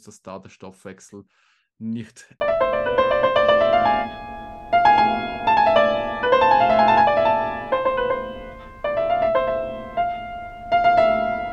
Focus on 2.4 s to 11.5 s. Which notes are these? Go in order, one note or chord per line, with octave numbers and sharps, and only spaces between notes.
D5
E5
C5
D5
B4
C5
D5
C5
D5
D5
E5
F5
G#5
F5
G#5
G#5
A5
G#5
E5
D5
B4
C5
A5
G#5
F5
E5
G#5
A5
G#5
D5
E5
A5
C5
C5
B4
C5
D5
E5
F5
E5
C5
E5
F5
F5
F5
E5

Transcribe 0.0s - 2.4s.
dass da der Stoffwechsel nicht